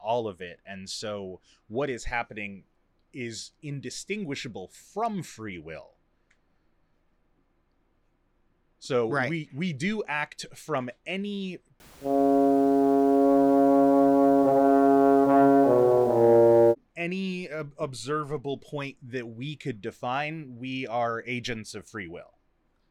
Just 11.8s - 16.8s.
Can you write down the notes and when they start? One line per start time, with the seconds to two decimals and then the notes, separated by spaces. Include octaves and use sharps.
12.04 C#3
14.45 C#3
15.26 C#3
15.66 B2
16.06 A#2